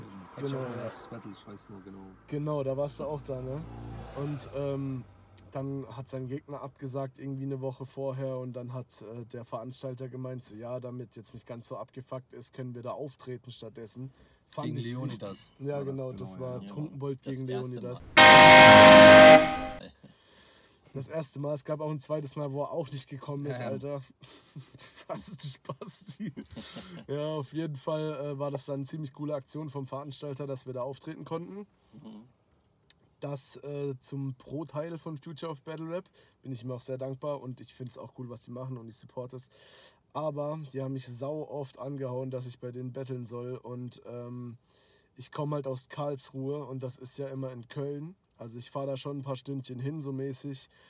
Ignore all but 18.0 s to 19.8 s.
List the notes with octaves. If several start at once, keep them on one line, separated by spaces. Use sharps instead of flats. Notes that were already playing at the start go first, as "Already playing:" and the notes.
C4 D#4